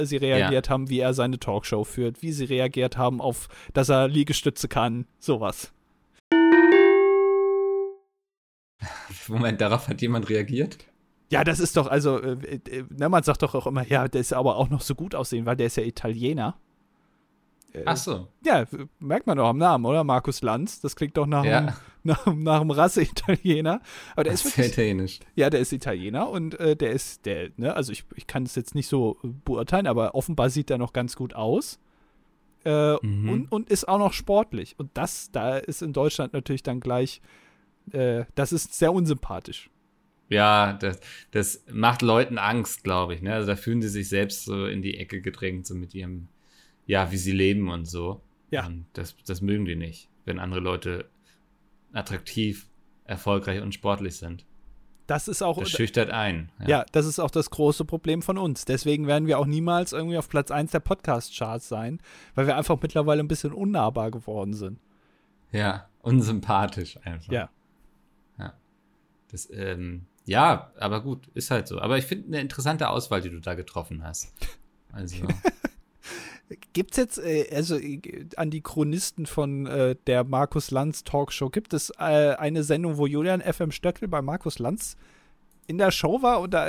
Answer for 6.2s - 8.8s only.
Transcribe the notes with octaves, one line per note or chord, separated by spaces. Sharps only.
E4
F4
G4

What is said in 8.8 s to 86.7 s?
Moment, darauf hat jemand reagiert? Ja, das ist doch, also, äh, äh, ne, man sagt doch auch immer, ja, der ist aber auch noch so gut aussehen, weil der ist ja Italiener. Äh, Ach so. Ja, merkt man doch am Namen, oder? Markus Lanz. Das klingt doch nach, Ja. einem, nach, nach einem Rasse-Italiener. Aber der ist Das ist wirklich, italienisch. ja, der ist Italiener und äh, der ist, der, ne, also ich, ich kann es jetzt nicht so äh, beurteilen, aber offenbar sieht er noch ganz gut aus. Äh, Mhm. und, und ist auch noch sportlich. Und das, da ist in Deutschland natürlich dann gleich, äh, das ist sehr unsympathisch. Ja, das, das macht Leuten Angst, glaube ich. Ne? Also da fühlen sie sich selbst so in die Ecke gedrängt, so mit ihrem, ja, wie sie leben und so. Ja. Und das, das mögen die nicht, wenn andere Leute attraktiv, erfolgreich und sportlich sind. Das ist auch, Das schüchtert ein. Ja. das ist auch das große Problem von uns. Deswegen werden wir auch niemals irgendwie auf Platz 1 der Podcast-Charts sein, weil wir einfach mittlerweile ein bisschen unnahbar geworden sind. Ja, unsympathisch einfach. Ja. Das, ähm, ja, aber gut, ist halt so. Aber ich finde eine interessante Auswahl, die du da getroffen hast. Also, Gibt es jetzt, äh, also äh, an die Chronisten von äh, der Markus Lanz Talkshow, gibt es äh, eine Sendung, wo Julian FM Stöckel bei Markus Lanz in der Show war und da